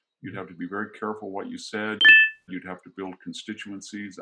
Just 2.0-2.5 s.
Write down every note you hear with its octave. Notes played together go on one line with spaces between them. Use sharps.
A6 E7 G7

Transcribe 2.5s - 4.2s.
You'd have to build constituencies.